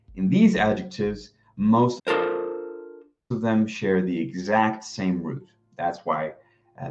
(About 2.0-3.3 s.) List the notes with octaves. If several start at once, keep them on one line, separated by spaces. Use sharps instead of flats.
D4 F4 A4 A#4 C5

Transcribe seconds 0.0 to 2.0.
In these adjectives, most